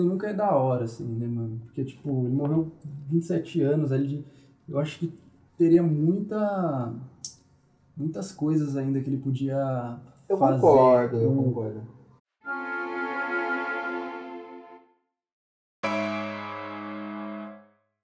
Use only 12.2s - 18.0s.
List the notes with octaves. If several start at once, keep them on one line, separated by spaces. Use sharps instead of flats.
C4 C#4 F4 A4 F6
G#2 G#3 C#5 E5 B5 D7